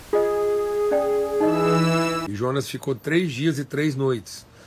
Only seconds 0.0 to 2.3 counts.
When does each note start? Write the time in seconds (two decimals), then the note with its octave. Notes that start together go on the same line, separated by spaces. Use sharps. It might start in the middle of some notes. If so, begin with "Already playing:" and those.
0.13 F4 G#4 D#5
0.91 C#4 D5 G5
1.40 E3 D#4 D#5 E6